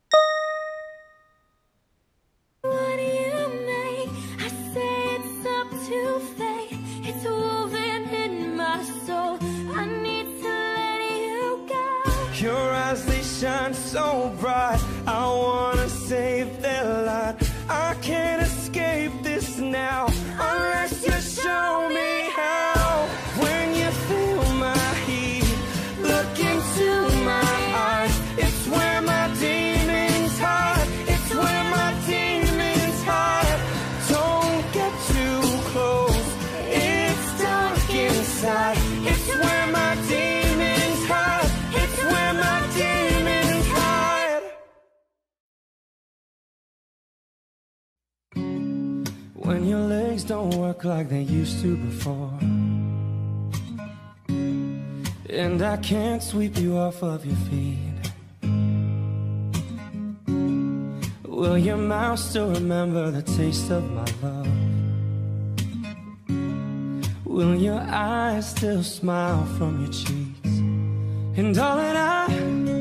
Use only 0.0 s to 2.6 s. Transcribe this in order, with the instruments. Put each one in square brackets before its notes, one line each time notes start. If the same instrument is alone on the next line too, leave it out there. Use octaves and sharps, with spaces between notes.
[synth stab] D#5 A#6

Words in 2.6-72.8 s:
what you make. I say it's up to fate. It's woven in my soul. I need to let you go. Your eyes, they shine so bright. I wanna save their light. I can't escape this now It's where my demons hide. It's where my demons hide. When your legs don't work like they used to before. And I can't sweep you off of your feet. Will your mouth still remember the taste of my love? Will your eyes still smile from your cheeks? And darling, I